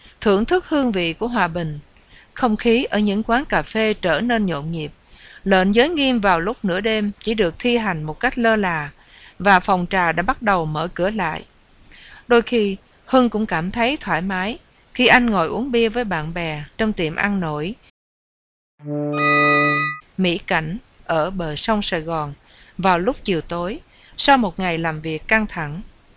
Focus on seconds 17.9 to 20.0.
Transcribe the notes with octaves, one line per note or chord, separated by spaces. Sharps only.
D3
D#6 B6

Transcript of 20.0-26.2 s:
mỹ cảnh ở bờ sông Sài Gòn vào lúc chiều tối, sau một ngày làm việc căng thẳng.